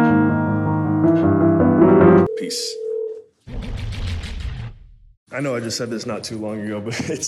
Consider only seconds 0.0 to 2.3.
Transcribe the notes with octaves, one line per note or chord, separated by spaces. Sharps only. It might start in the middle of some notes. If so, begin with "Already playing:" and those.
Already playing: D#3 A#3
G#2
D#3
G#2
D#3
G#2
E3
G2
E3
G2 B3
E3 F#3
G3
G2 F3
F#3